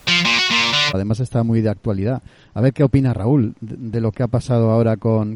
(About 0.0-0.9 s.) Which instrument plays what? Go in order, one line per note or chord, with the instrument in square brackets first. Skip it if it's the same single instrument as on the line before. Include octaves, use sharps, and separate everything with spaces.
[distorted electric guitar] F3
A#2
F#4
A#2
D3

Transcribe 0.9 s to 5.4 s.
además está muy de actualidad. A ver qué opina Raúl de, lo que ha pasado ahora con,